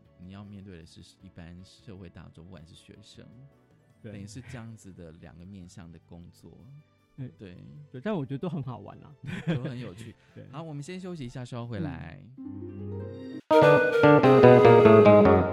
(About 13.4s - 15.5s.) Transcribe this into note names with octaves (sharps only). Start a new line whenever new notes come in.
D#4 A#4
D3 D4 B4
A#4
D3 D4
C3 C4 G#4
B2 B3
A#2 A#3
A2 A3
G#2 G#3
F#2 F#3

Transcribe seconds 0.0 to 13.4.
你要面对的是一般社会大众，不管是学生，等于是这样子的两个面向的工作。对对对，但我觉得都很好玩啊，都很有趣。对，好，我们先休息一下，稍后回来。